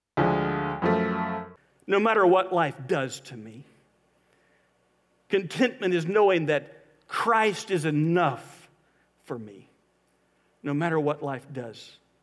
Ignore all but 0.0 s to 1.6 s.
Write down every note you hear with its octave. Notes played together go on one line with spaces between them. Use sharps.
D2 D3 F3 G#3
F#2 F3 A3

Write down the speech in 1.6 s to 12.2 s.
no matter what life does to me. Contentment is knowing that Christ is enough for me, no matter what life does